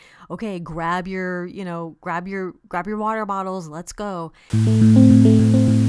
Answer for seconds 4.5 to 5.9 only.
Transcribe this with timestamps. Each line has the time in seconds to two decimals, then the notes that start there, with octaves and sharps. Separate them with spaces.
4.53 A2
4.67 A3
4.81 A2
4.96 C4
5.10 A2
5.25 A3
5.39 A2
5.54 C4
5.68 A2